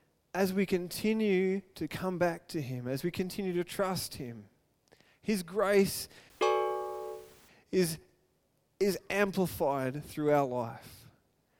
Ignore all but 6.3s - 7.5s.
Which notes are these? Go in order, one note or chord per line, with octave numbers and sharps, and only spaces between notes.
F#4 A4 B4 D5 G#5 C#6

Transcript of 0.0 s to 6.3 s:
as we continue to come back to Him, as we continue to trust Him. His grace